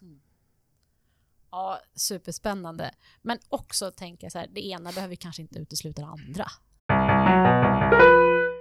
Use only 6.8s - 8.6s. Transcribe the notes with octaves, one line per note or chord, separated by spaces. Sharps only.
C2
C2
F#3
B2
C2
C2
A#4
F3 B4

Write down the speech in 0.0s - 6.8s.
Mm. Ja, superspännande. Men också tänka så här, det ena behöver kanske inte utesluta det andra.